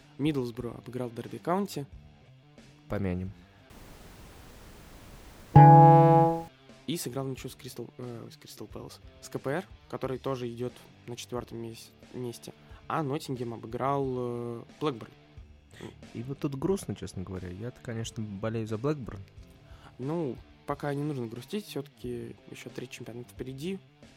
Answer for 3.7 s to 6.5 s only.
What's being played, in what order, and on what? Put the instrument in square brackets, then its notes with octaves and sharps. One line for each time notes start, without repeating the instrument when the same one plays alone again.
[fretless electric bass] D3 [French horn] E3 [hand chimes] G#5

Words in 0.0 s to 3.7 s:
Миддлсбро обыграл Дерби Каунти. Помянем.